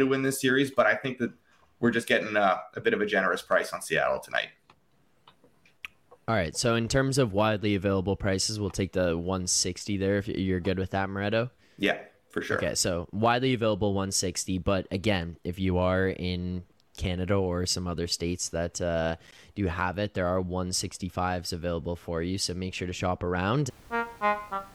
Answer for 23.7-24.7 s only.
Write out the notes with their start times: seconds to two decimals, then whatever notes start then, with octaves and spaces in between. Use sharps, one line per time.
23.92 A#3
24.23 G#3
24.52 G3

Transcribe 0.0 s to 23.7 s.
to win this series. But I think that we're just getting a, a bit of a generous price on Seattle tonight. All right. So in terms of widely available prices, we'll take the 160 there if you're good with that, Moretto. Yeah, for sure. Okay, so widely available 160, but again, if you are in Canada or some other states that uh, do have it. There are 165s available for you, so make sure to shop around.